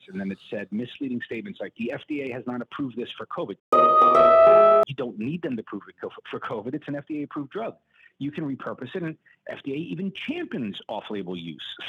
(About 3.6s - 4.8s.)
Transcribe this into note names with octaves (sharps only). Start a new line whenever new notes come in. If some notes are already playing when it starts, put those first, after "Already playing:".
D#5
D6
E5
G#3